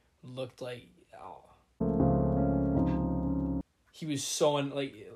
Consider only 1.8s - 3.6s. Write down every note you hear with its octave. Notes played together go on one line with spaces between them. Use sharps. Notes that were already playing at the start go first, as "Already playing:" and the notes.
Already playing: C#2 C#3 F3 A3 A#3
C#2 C#3 F3 C4
C#4
C#2 C3 F3 D#4
C#4
C#4